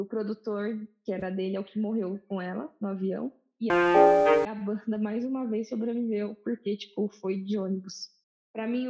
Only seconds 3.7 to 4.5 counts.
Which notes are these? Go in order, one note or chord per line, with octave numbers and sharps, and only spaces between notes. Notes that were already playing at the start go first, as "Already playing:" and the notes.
Already playing: F3
D4 G#4 D5 G5
D#3